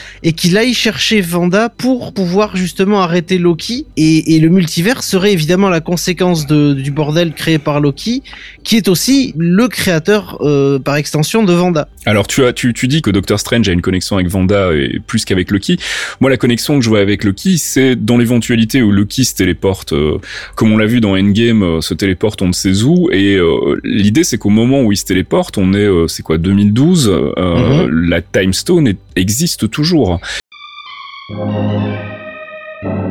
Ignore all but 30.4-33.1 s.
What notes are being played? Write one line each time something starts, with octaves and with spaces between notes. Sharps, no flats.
D6
C6
C#6
G#2 F3 G#3 C4
A#5
B5
A5
G5
D#5
G2 D3 F#3 A3 C4 E5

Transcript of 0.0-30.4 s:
Et qu'il aille chercher Vanda pour pouvoir justement arrêter Loki. Et, le multivers serait évidemment la conséquence du bordel créé par Loki, qui est aussi le créateur par extension de Vanda. Alors tu as tu, tu dis que Doctor Strange a une connexion avec Vanda et plus qu'avec Loki. Moi la connexion que je vois avec Loki, c'est dans l'éventualité où Loki se téléporte euh, comme on l'a vu dans Endgame euh, se téléporte on ne sait où et euh, l'idée c'est qu'au moment où il se téléporte, on est euh, c'est quoi 2012 euh, la Time Stone est- existe toujours